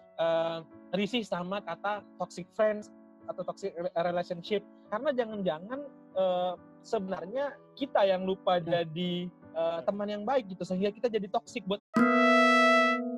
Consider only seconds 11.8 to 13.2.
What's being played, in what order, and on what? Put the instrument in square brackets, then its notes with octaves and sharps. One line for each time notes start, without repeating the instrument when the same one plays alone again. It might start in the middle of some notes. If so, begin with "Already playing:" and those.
[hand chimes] A#3 B3 [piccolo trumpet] E5